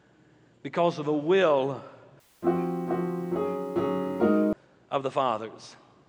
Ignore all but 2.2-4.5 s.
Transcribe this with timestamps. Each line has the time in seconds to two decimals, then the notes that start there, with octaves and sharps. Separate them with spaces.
2.42 F3 C4 F#4
2.87 F3 C4 F#4
3.31 F#3 C#4 G#4
3.76 F#3 C#4 G#4
4.20 G#3 D#4 F#4 A#4